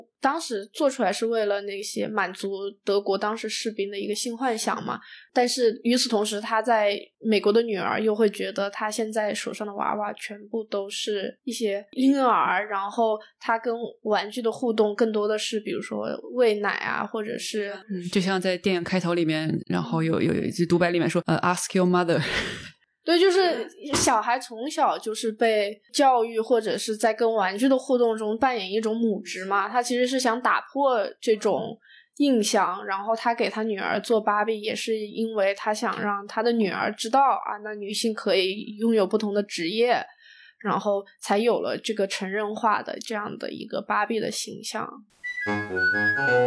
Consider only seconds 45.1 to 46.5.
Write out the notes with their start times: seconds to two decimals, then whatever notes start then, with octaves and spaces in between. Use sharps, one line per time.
45.24 B6
45.41 G#6
45.47 G#2
45.70 F#2
45.76 F#6
45.93 G#2 G#6
46.16 C#3 F#6
46.27 B2